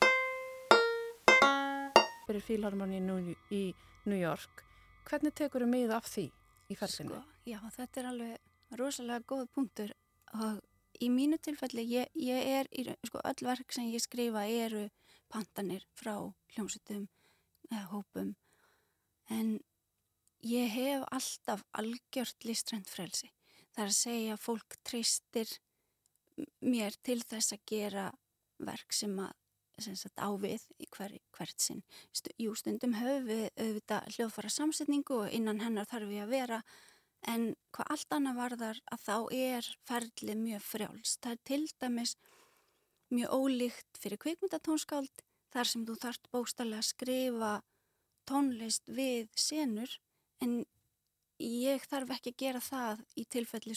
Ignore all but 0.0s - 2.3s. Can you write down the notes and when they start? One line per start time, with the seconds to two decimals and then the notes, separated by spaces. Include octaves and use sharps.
0.02 C5
0.71 A#4
1.28 C5
1.42 C#4
1.96 A#5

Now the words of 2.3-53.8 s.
fyrir Fílharmoni í New York. Hvernig tekur þau með af því í ferðinu? Sko, já, þetta er alveg rosalega góð punktur og í mínu tilfelli, ég, ég er í, sko, öll verk sem ég skrifa eru pantanir frá hljómsutum eða hópum en ég hef alltaf algjört listrænt frelsi. Það er að segja að fólk treystir mér til þess að gera verk sem að sagt, á við í hver, hvert sinn. Jú, stundum höfum við auðvitað hljóðfara samsetningu og innan hennar þarf við að vera en hvað allt annað varðar að þá er ferlið mjög frjálst. Það er til dæmis mjög ólíkt fyrir kvikmyndatónskáld þar sem þú þart bóstallega að skrifa tónlist við senur en ég þarf ekki að gera það í tilfelli